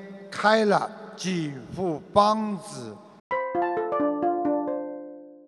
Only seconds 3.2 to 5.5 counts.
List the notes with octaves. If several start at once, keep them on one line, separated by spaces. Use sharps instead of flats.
C5 B5
F4
A5
A4
D5
D4
F4
D4
C5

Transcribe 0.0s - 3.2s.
开了几副方子。